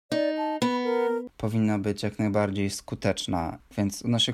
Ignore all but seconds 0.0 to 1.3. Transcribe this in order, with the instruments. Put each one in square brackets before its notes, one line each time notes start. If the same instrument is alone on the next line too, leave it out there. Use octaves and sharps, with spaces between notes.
[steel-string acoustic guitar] D#4 [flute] D5
[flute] A5
[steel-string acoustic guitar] B3 [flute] B5
[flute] A#4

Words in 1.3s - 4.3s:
powinna być jak najbardziej skuteczna. Więc naszej